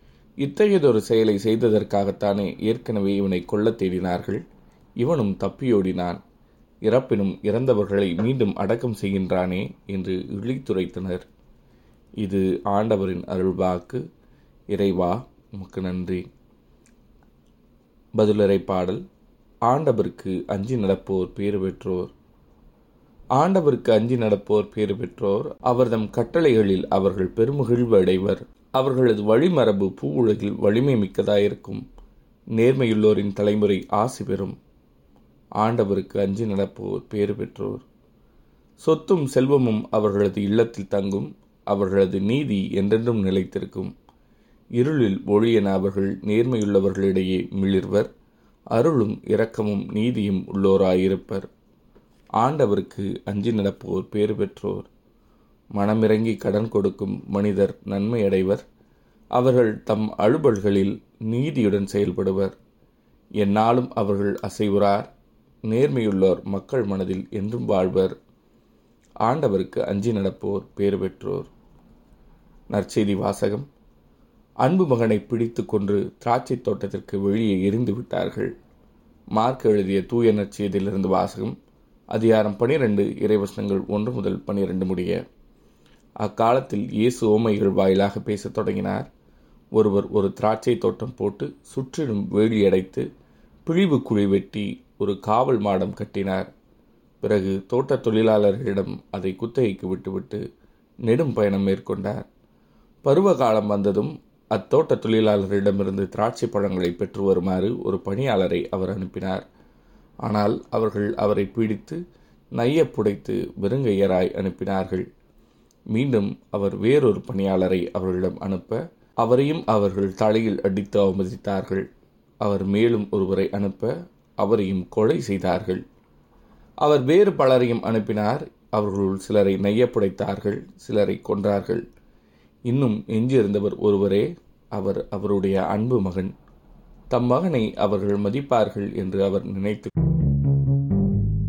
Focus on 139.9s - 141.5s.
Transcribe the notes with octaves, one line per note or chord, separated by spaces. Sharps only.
C#2 E3
C#2
C#3
C#3
G#1 G3
G#1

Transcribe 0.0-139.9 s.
இத்தகையதொரு செயலை செய்ததற்காகத்தானே ஏற்கனவே இவனை கொல்ல தேடினார்கள்? இவனும் தப்பியோடினான். இறப்பினும் இறந்தவர்களை மீண்டும் அடக்கம் செய்கின்றானே என்று இழித்துரைத்தனர். இது ஆண்டவரின் அருள்வாக்கு. இறைவா உமக்கு நன்றி. பதிலுரை பாடல். ஆண்டவருக்கு அஞ்சி நடப்போர் பேறு பெற்றோர். ஆண்டவருக்கு அஞ்சி நடப்போர் பேறு பெற்றோர் அவர்தம் கட்டளைகளில் அவர்கள் பெருமகிழ்வு அடைவர் அவர்களது வழிமரபு பூ உலகில் வலிமை மிக்கதாயிருக்கும். நேர்மையுள்ளோரின் தலைமுறை ஆசி பெறும். ஆண்டவருக்கு அஞ்சி நடப்போர் பேறு பெற்றோர். சொத்தும் செல்வமும் அவர்களது இல்லத்தில் தங்கும் அவர்களது நீதி என்றென்றும் நிலைத்திருக்கும். இருளில் ஒளியென அவர்கள் நேர்மையுள்ளவர்களிடையே மிளிர்வர் அருளும் இரக்கமும் நீதியும் உள்ளோராயிருப்பர். ஆண்டவருக்கு அஞ்சி நடப்போர் பேறு பெற்றோர். மனமிறங்கி கடன் கொடுக்கும் மனிதர் நன்மை அடைவர் அவர்கள் தம் அழுபல்களில் நீதியுடன் செயல்படுவர். என்னாலும் அவர்கள் அசைவுறார். நேர்மையுள்ளோர் மக்கள் மனதில் என்றும் வாழ்வர். ஆண்டவருக்கு அஞ்சி நடப்போர் பேறு பெற்றோர். நற்செய்தி வாசகம். அன்பு மகனை பிடித்து கொன்று திராட்சை தோட்டத்திற்கு வெளியே எரிந்து விட்டார்கள் மார்க் எழுதிய தூய நற்செய்தியிலிருந்து வாசகம். அதிகாரம் பனிரெண்டு இறைவசனங்கள் ஒன்று முதல் பனிரெண்டு முடிய அக்காலத்தில் இயேசு ஓமைகள் வாயிலாக பேசத் தொடங்கினார். ஒருவர் ஒரு திராட்சை தோட்டம் போட்டு சுற்றிலும் வேலி அடைத்து பிழிவு குழி வெட்டி ஒரு காவல் மாடம் கட்டினார். பிறகு தோட்ட தொழிலாளர்களிடம் அதை குத்தகைக்கு விட்டுவிட்டு நெடும் பயணம் மேற்கொண்டார். பருவ காலம் வந்ததும் அத்தோட்ட தொழிலாளர்களிடமிருந்து திராட்சை பழங்களை பெற்று வருமாறு ஒரு பணியாளரை அவர் அனுப்பினார். ஆனால் அவர்கள் அவரை பிடித்து நைய புடைத்து வெறுங்கையராய் அனுப்பினார்கள். மீண்டும் அவர் வேறொரு பணியாளரை அவர்களிடம் அனுப்ப அவரையும் அவர்கள் தலையில் அடித்து அவமதித்தார்கள். அவர் மேலும் ஒருவரை அனுப்ப அவரையும் கொலை செய்தார்கள். அவர் வேறு பலரையும் அனுப்பினார். அவர்களுள் சிலரை நையப்புடைத்தார்கள் சிலரை கொன்றார்கள். இன்னும் எஞ்சியிருந்தவர் ஒருவரே அவர் அவருடைய அன்பு மகன். தம் மகனை அவர்கள் மதிப்பார்கள் என்று அவர் நினைத்து